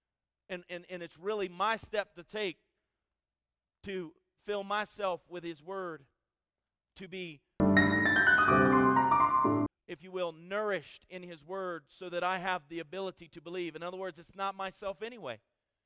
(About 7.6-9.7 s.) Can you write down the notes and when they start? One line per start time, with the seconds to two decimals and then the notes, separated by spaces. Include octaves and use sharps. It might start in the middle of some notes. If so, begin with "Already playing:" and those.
Already playing: G2 D#3 A3 D4
7.77 A#6
8.05 A6
8.16 G6
8.27 F#6
8.38 D#6
8.48 D2 C3 G3 C4 D6
8.65 D6
8.72 C6
8.96 A#5
9.11 D6
9.20 C6
9.44 A2 A3 D4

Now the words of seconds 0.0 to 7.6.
And, and, and it's really my step to take to fill myself with His Word, to be,